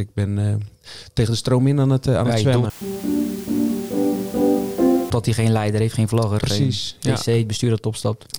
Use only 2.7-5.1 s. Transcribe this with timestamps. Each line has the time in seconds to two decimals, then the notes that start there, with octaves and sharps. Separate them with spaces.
2.81 G3
3.03 A#3 D4 F#4
3.25 G3
3.47 A#3 D4 F#4
3.69 G3
3.90 B3 D4 G4
4.12 G3
4.34 B3 D4 G4
4.56 G3
4.78 C4 F4